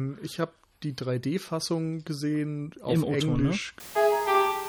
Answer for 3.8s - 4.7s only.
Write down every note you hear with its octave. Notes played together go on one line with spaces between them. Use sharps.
G#4 E5
A#5
G4 A5